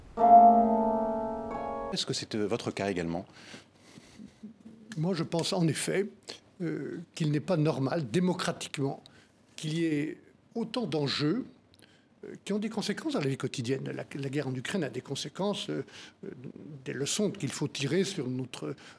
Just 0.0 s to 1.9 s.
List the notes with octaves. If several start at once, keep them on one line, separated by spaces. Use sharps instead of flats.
C#3 A3 A#3
C#5 G#5